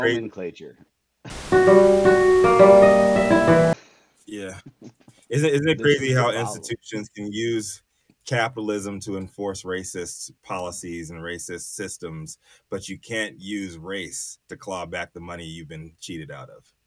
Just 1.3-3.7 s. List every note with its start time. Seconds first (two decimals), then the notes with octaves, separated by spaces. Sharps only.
1.52 F#4
1.67 G3
2.05 F#4
2.44 A#3
2.59 G3
2.82 D#5
3.16 E5
3.30 E4
3.48 E3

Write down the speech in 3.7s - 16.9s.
Yeah. Isn't isn't it crazy is how institutions can use capitalism to enforce racist policies and racist systems, but you can't use race to claw back the money you've been cheated out of?